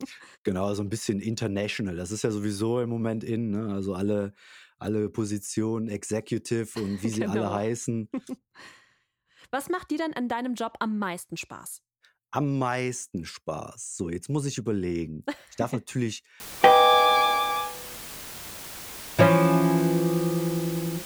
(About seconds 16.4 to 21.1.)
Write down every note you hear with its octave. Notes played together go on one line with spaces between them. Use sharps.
B4 D#5 G5 G#5 D6
E3 F3 C#4